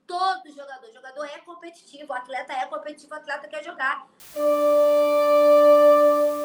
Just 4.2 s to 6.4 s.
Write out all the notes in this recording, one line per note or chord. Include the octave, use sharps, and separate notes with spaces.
D4 D5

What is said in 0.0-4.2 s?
Todo jogador. Jogador é competitivo, atleta é competitivo, atleta quer jogar.